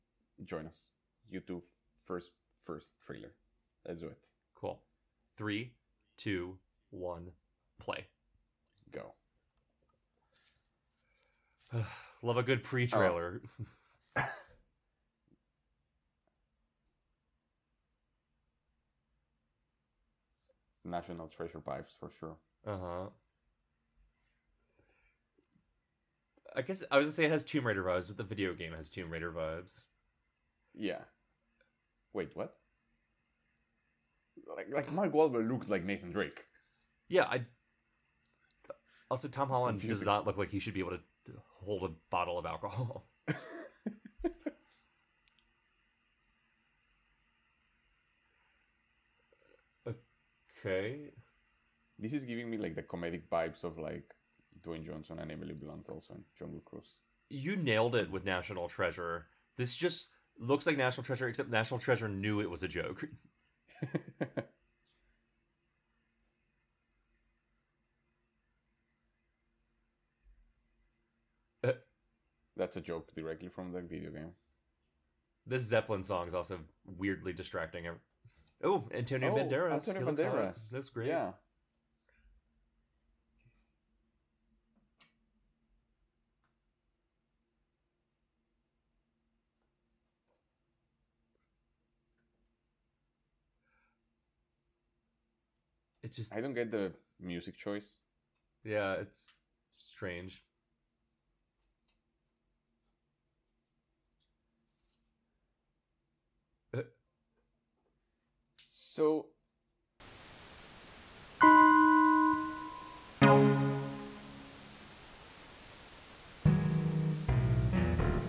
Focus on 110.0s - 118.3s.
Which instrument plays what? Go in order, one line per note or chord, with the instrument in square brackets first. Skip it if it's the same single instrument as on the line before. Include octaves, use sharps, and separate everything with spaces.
[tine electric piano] D#4 B5 C6 F#6
[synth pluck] C#3 G#3
[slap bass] D#3 E3 F#3 G#3
B1 A2
E2 A#2 F#3
D#1 D2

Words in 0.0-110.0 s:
join us. YouTube first first trailer. Let's do it. Cool. Three, two, one, play. Go. Love a good pre-trailer. Oh. National Treasure vibes for sure. Uh huh. I guess I was gonna say it has Tomb Raider vibes, but the video game has Tomb Raider vibes. Yeah. Wait, what? Like, like Mark Wahlberg looks like Nathan Drake. Yeah, I. Also, Tom Holland does not look like he should be able to hold a bottle of alcohol. okay. This is giving me like the comedic vibes of like Dwayne Johnson and Emily Blunt also in Jungle Cruise. You nailed it with National Treasure. This just looks like National Treasure, except National Treasure knew it was a joke. That's a joke directly from the video game. This Zeppelin song is also weirdly distracting. Oh, Antonio Banderas. Antonio looks. Banderas. That's great. Yeah. It's just I don't get the music choice. yeah, it's strange. So,